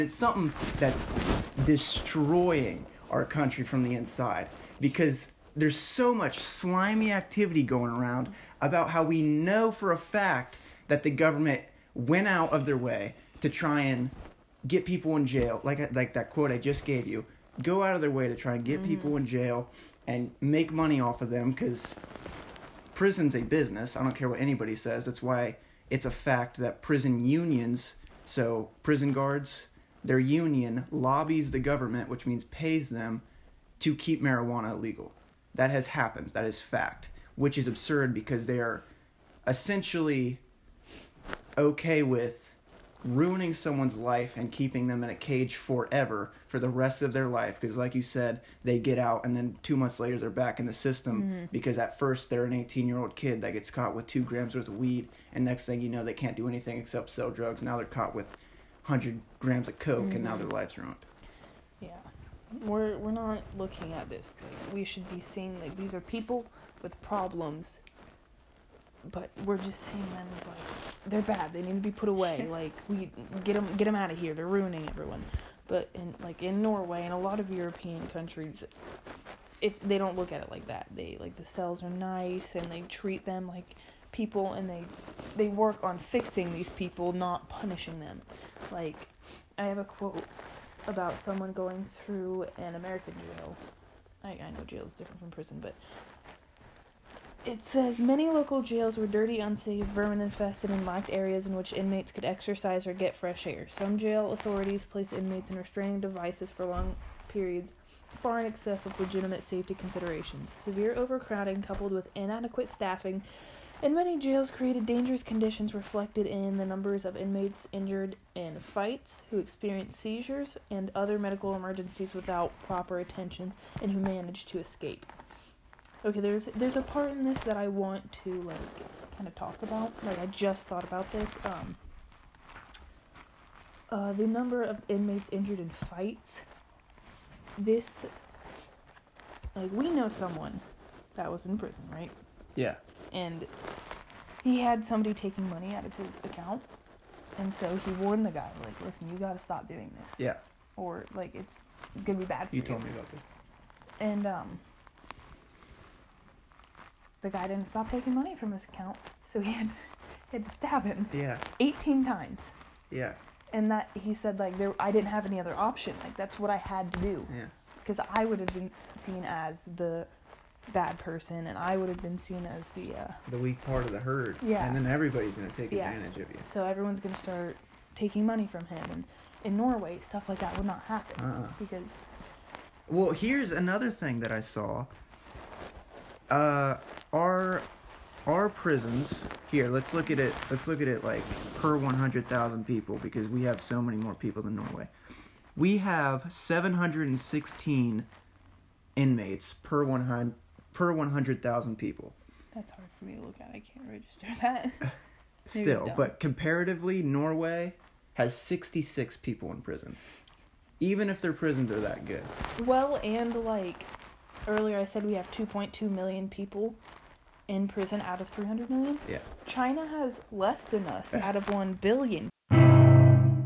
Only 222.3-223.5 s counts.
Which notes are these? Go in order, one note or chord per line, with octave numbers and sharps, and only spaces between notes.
G#2 C3 D#4 E4